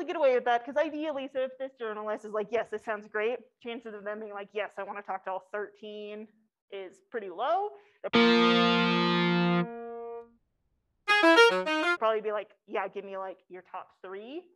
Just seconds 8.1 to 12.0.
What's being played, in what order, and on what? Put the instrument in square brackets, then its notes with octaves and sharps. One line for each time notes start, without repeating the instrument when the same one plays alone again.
[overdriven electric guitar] F3 [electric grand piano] A#3
[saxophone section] G#4
E4
A#4
F#3
D#4
F4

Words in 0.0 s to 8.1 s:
get away with that because ideally, so if this journalist is like, yes, this sounds great, chances of them being like, yes, I want to talk to all 13 is pretty low. They'll